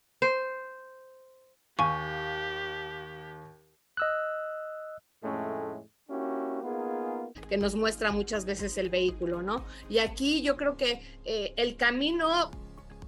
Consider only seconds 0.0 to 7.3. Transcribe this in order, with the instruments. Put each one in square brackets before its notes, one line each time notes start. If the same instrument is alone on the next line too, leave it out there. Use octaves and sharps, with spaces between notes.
[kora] C5
[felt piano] D#2 F5 [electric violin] G4 [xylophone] G#5 C#6
[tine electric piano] D#5 E6 F#6
[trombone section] F2 A2 G#3 A3 C#4
A#3 C#4 D4 E4 F#4 G4
A#3 B3 D#4 F4 G#4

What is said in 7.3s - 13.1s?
que, nos muestra muchas veces el vehículo, ¿no? Y aquí yo creo que eh, el camino,